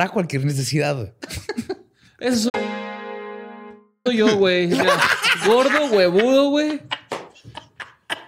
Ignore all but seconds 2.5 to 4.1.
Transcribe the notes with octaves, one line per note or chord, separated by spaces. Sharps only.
G#3 A#3 G#4 C5